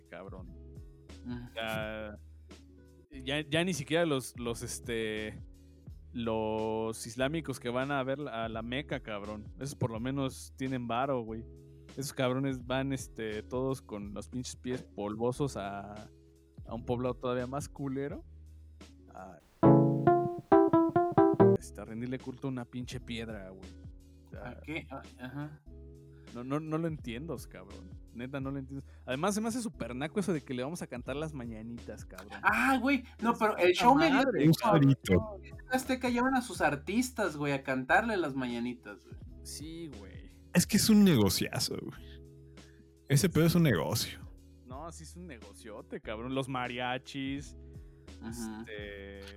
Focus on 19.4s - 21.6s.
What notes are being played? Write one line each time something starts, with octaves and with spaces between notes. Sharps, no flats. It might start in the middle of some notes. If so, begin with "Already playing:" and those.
C#3 E3 A3 C#4 E4
F4
E4 G4
E4
F4
E4 G4
A#2 G3 E4 G4